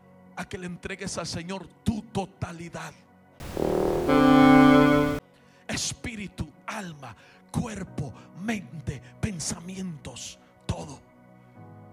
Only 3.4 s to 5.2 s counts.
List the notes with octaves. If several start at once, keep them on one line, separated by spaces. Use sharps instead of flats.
D#1
D3 C4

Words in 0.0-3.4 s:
a que le entregues al Señor tu totalidad